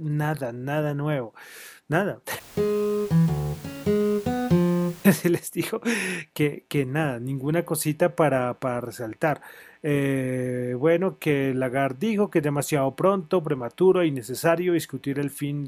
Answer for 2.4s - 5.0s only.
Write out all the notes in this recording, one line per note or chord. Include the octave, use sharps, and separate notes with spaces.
G#3
E3
D2
C#4
G#3
B3
F3